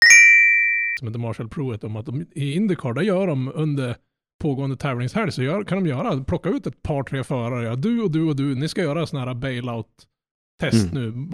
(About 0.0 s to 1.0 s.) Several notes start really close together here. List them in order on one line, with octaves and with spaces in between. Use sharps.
A#6 B6 D7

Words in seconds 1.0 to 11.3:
som heter Marshall Pruitt om att de, i Indycar, där gör de under pågående tävlingshelg så gör, kan de göra, plocka ut ett par, tre förare, ja, du och du och du, ni ska göra sådana här bailout-test nu.